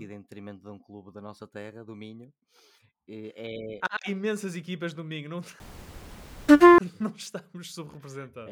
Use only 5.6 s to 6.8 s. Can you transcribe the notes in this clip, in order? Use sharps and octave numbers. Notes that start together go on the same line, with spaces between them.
D4
F4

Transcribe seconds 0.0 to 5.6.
sido em detrimento de um clube da nossa terra, do Minho, é... Há imensas equipas do Minho, não,